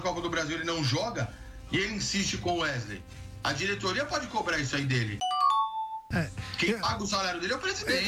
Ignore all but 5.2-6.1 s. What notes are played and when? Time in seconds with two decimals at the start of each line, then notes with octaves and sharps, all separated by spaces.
5.21 F#5
5.31 D6
5.41 C#6
5.50 A5